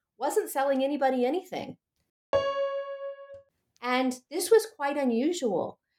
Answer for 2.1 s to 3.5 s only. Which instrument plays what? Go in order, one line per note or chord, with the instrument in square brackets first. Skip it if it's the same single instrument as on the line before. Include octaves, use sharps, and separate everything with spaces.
[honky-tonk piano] C#5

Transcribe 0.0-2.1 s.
wasn't selling anybody anything.